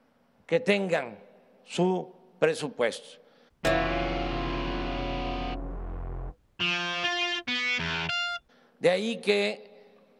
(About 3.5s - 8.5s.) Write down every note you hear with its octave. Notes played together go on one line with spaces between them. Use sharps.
F1 C#3 E3 F#3 B3 F4
F3
F4
B3
E2
F5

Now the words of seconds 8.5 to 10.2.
De ahí que